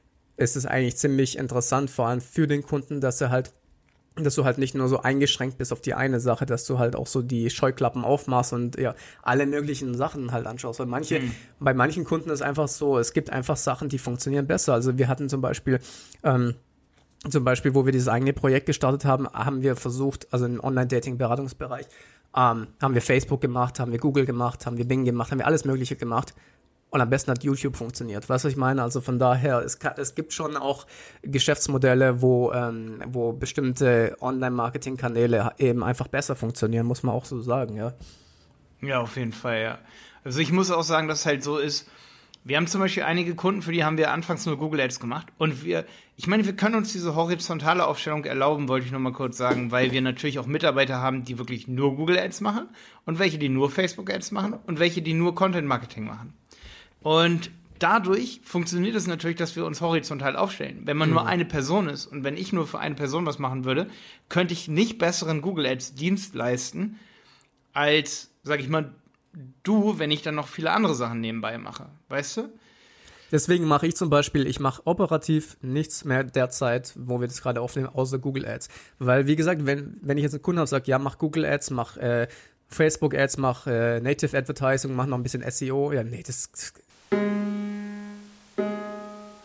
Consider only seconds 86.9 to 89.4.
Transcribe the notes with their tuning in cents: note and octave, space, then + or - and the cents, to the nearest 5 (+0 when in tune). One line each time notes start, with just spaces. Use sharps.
G#3 -15
G#3 +5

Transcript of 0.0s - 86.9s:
ist es eigentlich ziemlich interessant, vor allem für den Kunden, dass er halt dass du halt nicht nur so eingeschränkt bist auf die eine Sache, dass du halt auch so die Scheuklappen aufmachst und ja, alle möglichen Sachen halt anschaust. Weil manche, mhm. bei manchen Kunden ist einfach so, es gibt einfach Sachen, die funktionieren besser. Also wir hatten zum Beispiel, ähm, zum Beispiel, wo wir dieses eigene Projekt gestartet haben, haben wir versucht, also im Online-Dating-Beratungsbereich, ähm, haben wir Facebook gemacht, haben wir Google gemacht, haben wir Bing gemacht, haben wir alles Mögliche gemacht. Und am besten hat YouTube funktioniert. Weißt du, was ich meine? Also von daher, es, kann, es gibt schon auch Geschäftsmodelle, wo, ähm, wo bestimmte Online-Marketing-Kanäle eben einfach besser funktionieren, muss man auch so sagen, ja. Ja, auf jeden Fall, ja. Also ich muss auch sagen, dass es halt so ist, wir haben zum Beispiel einige Kunden, für die haben wir anfangs nur Google Ads gemacht. Und wir, ich meine, wir können uns diese horizontale Aufstellung erlauben, wollte ich nur mal kurz sagen, weil wir natürlich auch Mitarbeiter haben, die wirklich nur Google Ads machen und welche, die nur Facebook Ads machen und welche, die nur Content Marketing machen. Und dadurch funktioniert es natürlich, dass wir uns horizontal aufstellen. Wenn man mhm. nur eine Person ist und wenn ich nur für eine Person was machen würde, könnte ich nicht besseren Google Ads Dienst leisten als, sag ich mal, du, wenn ich dann noch viele andere Sachen nebenbei mache. Weißt du? Deswegen mache ich zum Beispiel, ich mache operativ nichts mehr derzeit, wo wir das gerade aufnehmen, außer Google Ads. Weil, wie gesagt, wenn, wenn ich jetzt einen Kunden habe, sage, ja, mach Google Ads, mach äh, Facebook Ads, mach äh, Native Advertising, mach noch ein bisschen SEO, ja, nee, das